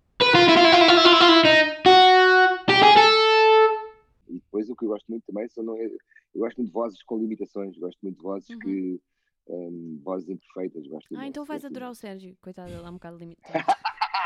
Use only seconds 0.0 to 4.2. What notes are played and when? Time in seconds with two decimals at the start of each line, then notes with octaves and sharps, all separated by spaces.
0.21 B4
0.35 F4
0.48 E4
0.57 F4
0.64 E4
0.72 F4
0.81 E4
0.88 F4
0.97 E4
1.05 F4
1.13 E4
1.21 F4
1.29 E4
1.45 D#4
1.86 F#4
2.69 G4
2.83 G#4
2.97 A4